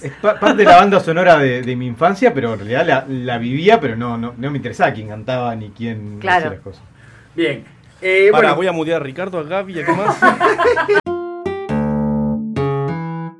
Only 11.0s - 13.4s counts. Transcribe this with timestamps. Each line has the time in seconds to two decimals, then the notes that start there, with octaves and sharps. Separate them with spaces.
11.06 F4
11.46 G4
11.69 D2
12.56 C#3
12.88 E3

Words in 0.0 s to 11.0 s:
Es pa- parte de la banda sonora de, de mi infancia, pero en realidad la, la vivía, pero no, no, no me interesaba quién cantaba ni quién Claro. hacía las cosas. Bien. Eh, Ahora bueno, voy a mutear a Ricardo, a Gaby y a qué más.